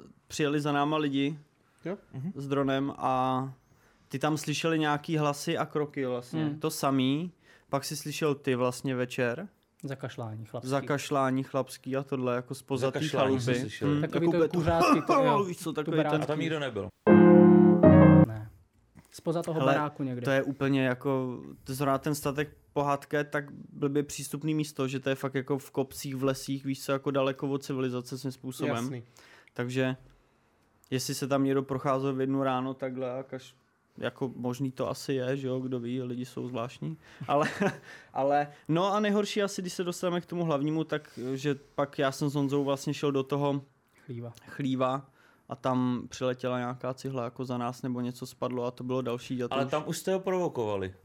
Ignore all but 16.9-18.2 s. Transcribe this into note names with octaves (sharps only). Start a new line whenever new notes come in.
G#2 F3 G#3 C5
F#2 D#3 G#3 D#5
C#5
C5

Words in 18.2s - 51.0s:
Ne. Spoza toho Hele, baráku někde. To je úplně jako, to zrovna ten statek pohádka je tak blbě přístupný místo, že to je fakt jako v kopcích, v lesích, víš co, jako daleko od civilizace svým způsobem. Jasný. Takže jestli se tam někdo procházel v jednu ráno takhle, a kaž, jako možný to asi je, že jo, kdo ví, lidi jsou zvláštní, ale, ale no a nejhorší asi, když se dostaneme k tomu hlavnímu, tak že pak já jsem s Honzou vlastně šel do toho Chlíva. chlíva a tam přiletěla nějaká cihla jako za nás nebo něco spadlo a to bylo další dělat. Ale tam už jste ho provokovali.